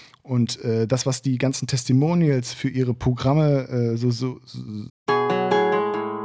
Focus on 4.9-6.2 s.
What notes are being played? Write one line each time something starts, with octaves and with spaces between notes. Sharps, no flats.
B2 G#4
F#3
A2 G#4
G#3
A2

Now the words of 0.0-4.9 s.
Und äh, das, was die ganzen Testimonials für ihre Programme äh, so, so, so,